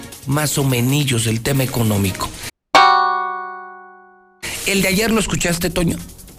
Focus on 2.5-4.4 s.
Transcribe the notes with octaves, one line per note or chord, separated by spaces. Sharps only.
G3 F#4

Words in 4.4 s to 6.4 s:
El de ayer lo escuchaste, Toño.